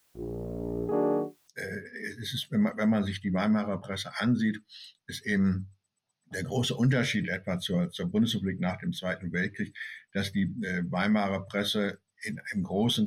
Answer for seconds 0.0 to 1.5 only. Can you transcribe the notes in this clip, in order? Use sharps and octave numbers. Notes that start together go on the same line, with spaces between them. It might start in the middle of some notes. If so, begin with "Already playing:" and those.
A#1
D#3 F#3 A#3 D4 F#4 G#4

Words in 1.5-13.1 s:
äh, es ist, wenn man, wenn man sich die Weimarer Presse ansieht, ist eben der große Unterschied etwa zur, zur Bundesrepublik nach dem Zweiten Weltkrieg, dass die äh, Weimarer Presse in, in großen